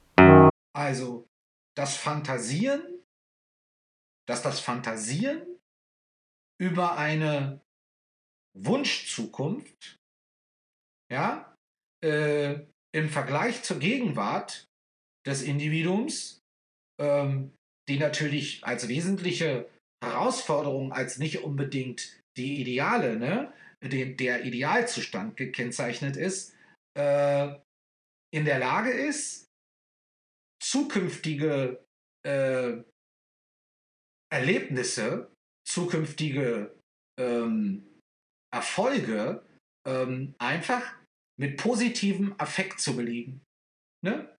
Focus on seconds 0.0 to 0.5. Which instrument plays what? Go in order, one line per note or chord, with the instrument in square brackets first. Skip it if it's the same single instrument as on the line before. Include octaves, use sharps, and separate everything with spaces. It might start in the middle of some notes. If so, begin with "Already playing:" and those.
[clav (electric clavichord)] F#2 [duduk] D#3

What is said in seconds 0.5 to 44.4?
also das Fantasieren, dass das Fantasieren über eine Wunschzukunft, ja, im Vergleich zur Gegenwart des Individuums, ähm, die natürlich als wesentliche Herausforderung, als nicht unbedingt die Ideale, ne, den, der Idealzustand gekennzeichnet ist, äh, in der Lage ist, zukünftige äh, Erlebnisse, zukünftige ähm, Erfolge ähm, einfach mit positivem Affekt zu belegen. Ne?